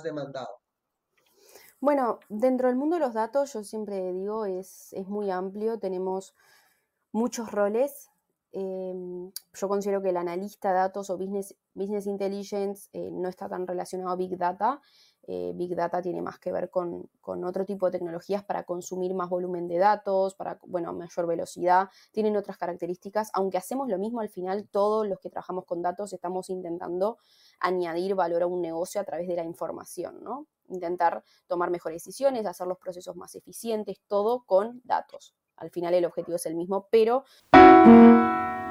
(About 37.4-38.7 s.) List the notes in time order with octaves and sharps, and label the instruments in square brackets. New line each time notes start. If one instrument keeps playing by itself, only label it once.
[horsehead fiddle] C#4 [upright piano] E4 F#4
[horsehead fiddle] A#3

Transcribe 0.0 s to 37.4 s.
demandado? Bueno, dentro del mundo de los datos, yo siempre digo, es, es muy amplio, tenemos muchos roles. Eh, yo considero que el analista de datos o business, business intelligence eh, no está tan relacionado a Big Data. Eh, Big Data tiene más que ver con, con, otro tipo de tecnologías para consumir más volumen de datos, para, bueno, mayor velocidad, tienen otras características, aunque hacemos lo mismo al final, todos los que trabajamos con datos estamos intentando añadir valor a un negocio a través de la información, ¿no? Intentar tomar mejores decisiones, hacer los procesos más eficientes, todo con datos. Al final el objetivo es el mismo, pero